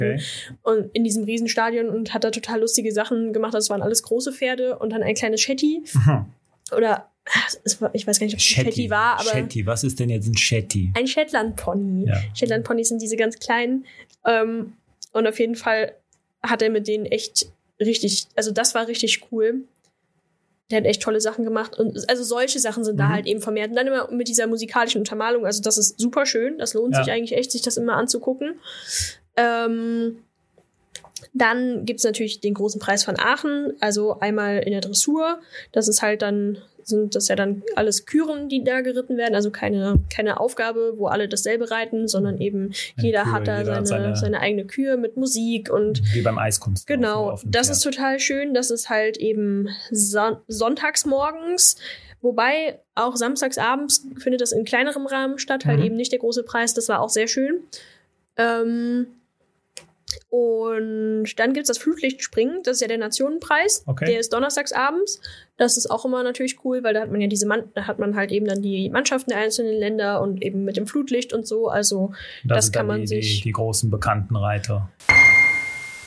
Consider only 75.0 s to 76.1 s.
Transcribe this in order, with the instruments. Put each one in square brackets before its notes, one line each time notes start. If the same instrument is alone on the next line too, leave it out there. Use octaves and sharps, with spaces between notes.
[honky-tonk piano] C7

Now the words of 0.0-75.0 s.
Okay. Und in diesem Riesenstadion und hat da total lustige Sachen gemacht. Das waren alles große Pferde und dann ein kleines Shetty Mhm. oder, war, ich weiß gar nicht, ob es ein Shetty war, aber Shetty, was ist denn jetzt ein Shetty? ein Shetland-Pony. Ja. Shetland-Ponys sind diese ganz kleinen. Ähm, und auf jeden Fall hat er mit denen echt richtig, also das war richtig cool. Der hat echt tolle Sachen gemacht. Und also solche Sachen sind da Mhm. halt eben vermehrt. Und dann immer mit dieser musikalischen Untermalung. Also das ist super schön. Das lohnt Ja. sich eigentlich echt, sich das immer anzugucken. Ähm, dann gibt's natürlich den großen Preis von Aachen. Also einmal in der Dressur. Das ist halt dann, sind das ja dann alles Küren, die da geritten werden. Also keine, keine Aufgabe, wo alle dasselbe reiten, sondern eben Eine jeder Kühe, hat da jeder hat seine, seine- seine eigene Kühe mit Musik und Wie beim Eiskunst. Genau, das ist total schön. Das ist halt eben son sonntags morgens. Wobei auch samstags abends findet das in kleinerem Rahmen statt, halt Mhm. eben nicht der große Preis. Das war auch sehr schön. Ähm, und dann gibt's das Flutlichtspringen, das ist ja der Nationenpreis. Okay. Der ist donnerstags abends. Das ist auch immer natürlich cool, weil da hat man ja diese Mann da hat man halt eben dann die Mannschaften der einzelnen Länder und eben mit dem Flutlicht und so. Also das, das kann man die, sich- Die, die großen bekannten Reiter.